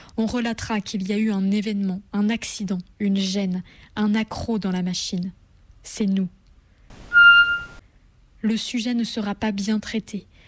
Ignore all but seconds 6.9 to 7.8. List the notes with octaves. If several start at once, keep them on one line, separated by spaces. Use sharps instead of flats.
F6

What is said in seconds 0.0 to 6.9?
on relatera qu'il y a eu un événement, un accident, une gêne, un accroc dans la machine. C'est nous.